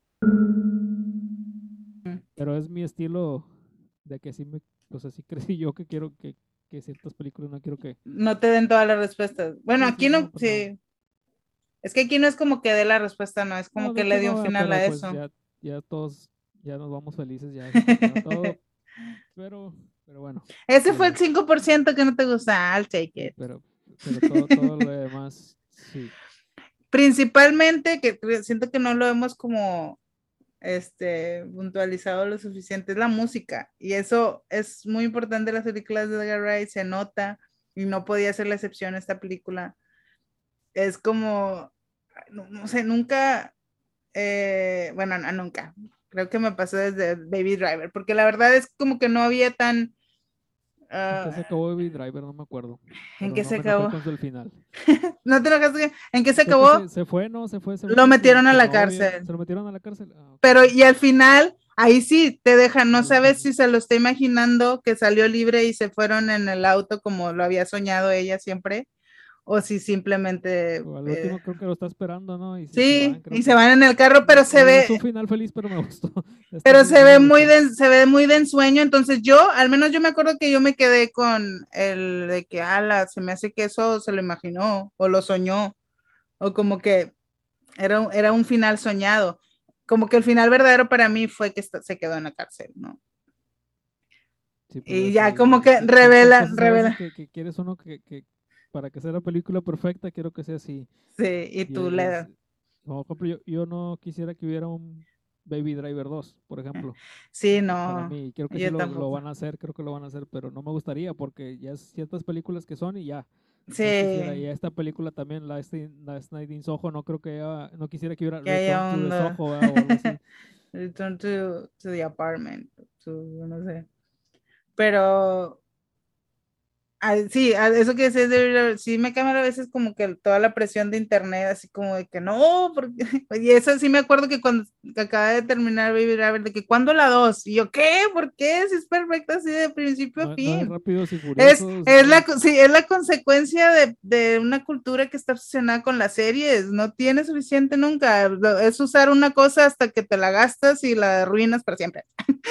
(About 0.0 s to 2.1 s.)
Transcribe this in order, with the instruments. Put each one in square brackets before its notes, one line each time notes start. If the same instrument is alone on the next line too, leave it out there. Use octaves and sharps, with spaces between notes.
[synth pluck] G#3 A3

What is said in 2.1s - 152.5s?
Pero es mi estilo de que sí me, pues así crecí yo que quiero que, que ciertas películas no quiero que... No te den todas las respuestas. Bueno, aquí no, pues sí. Es que aquí no es como que dé la respuesta, no, es como No, que le dio un final a pero, pues, eso. ya, ya todos, ya nos vamos felices, ya, terminó todo. Pero, Pero bueno, Ese fue el 5% que no te gusta. I'll take it. pero, pero todo, todo lo demás, sí. Principalmente, que siento que no lo hemos como este, puntualizado lo suficiente, es la música. Y eso es muy importante en las películas de Edgar Wright, se nota, y no podía ser la excepción esta película. Es como, no, no sé, nunca, eh, bueno, no, nunca. Creo que me pasó desde Baby Driver, porque la verdad es como que no había tan... ¿En ah, qué se acabó Baby Driver? No me acuerdo. ¿En qué no se acabó? el final. ¿No te enojaste? ¿En qué se acabó? Se, se fue, ¿no? Se fue. se Lo metieron a la cárcel. Se lo metieron a la cárcel. Ah. Pero y al final, ahí sí te dejan, no sabes si se lo está imaginando que salió libre y se fueron en el auto como lo había soñado ella siempre, o si simplemente... O al eh, último creo que lo está esperando, ¿no? Y, sí, y se van en el carro, pero se ve, Es un final feliz, pero me gustó. Está pero se ve muy de, se ve muy de ensueño, entonces yo, al menos yo me acuerdo que yo me quedé con el de que, ala, se me hace que eso se lo imaginó, o lo soñó, o como que era, un- era un final soñado. Como que el final verdadero para mí fue que se quedó en la cárcel, ¿no? Sí, pues, y ya como que revela- revela. veces Que, que quieres uno que, que para que sea la película perfecta, quiero que sea así. Sí, y tú le das. no, yo, yo no quisiera que hubiera un Baby Driver 2, por ejemplo. Sí, Para no. mí, creo que sí lo, lo van a hacer, creo que lo van a hacer, pero no me gustaría porque ya ciertas películas que son y ya. No Sí, quisiera, y esta película también, la este, Last Night in Soho, no creo que haya- no quisiera que hubiera Que haya Return to the un, Soho, o algo así. return to, to the apartment, to, no sé. Pero, ah, sí, ah, eso que decías de, sí me cambia a veces como que toda la presión de internet, así como de que no, porque, y eso sí me acuerdo que cuando acaba de terminar Baby Driver, de que ¿cuándo la dos? Y yo, ¿qué? ¿Por qué? Si es perfecta así de principio No, a no fin. es y Es, furiosos. es, la, no. sí, es la consecuencia de, de una cultura que está obsesionada con las series. No tiene suficiente nunca. Es usar una cosa hasta que te la gastas y la arruinas para siempre.